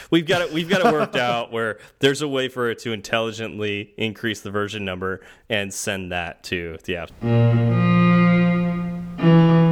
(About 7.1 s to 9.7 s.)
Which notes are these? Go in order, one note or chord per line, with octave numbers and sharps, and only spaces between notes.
A#2
F3
E3